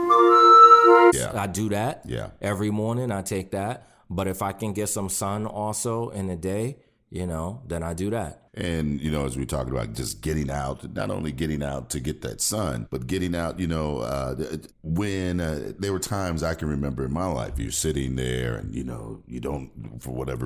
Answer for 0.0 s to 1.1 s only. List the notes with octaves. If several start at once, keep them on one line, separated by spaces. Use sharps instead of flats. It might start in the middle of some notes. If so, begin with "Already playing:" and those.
Already playing: F4
A#4 D6
E6
A#4
F4